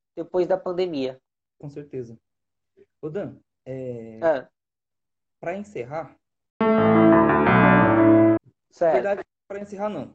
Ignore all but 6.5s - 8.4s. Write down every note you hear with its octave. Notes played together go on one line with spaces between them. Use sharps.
A3
A1
E4
D2
D2
B1
D4
A2
E4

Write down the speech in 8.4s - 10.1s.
certo. verdade, para encerrar não.